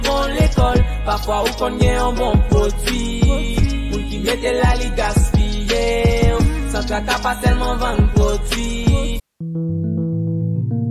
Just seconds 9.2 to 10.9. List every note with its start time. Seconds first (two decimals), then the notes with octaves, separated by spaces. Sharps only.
9.41 E3
9.55 E3
9.69 G2
9.84 A3
9.98 E3
10.13 A2
10.27 E3
10.41 A2
10.56 C3
10.71 A#3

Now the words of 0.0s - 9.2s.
bon l'école Parfwa ou kon gen yon bon poti Moun ki mette la li gaspye Santa K pa selman van poti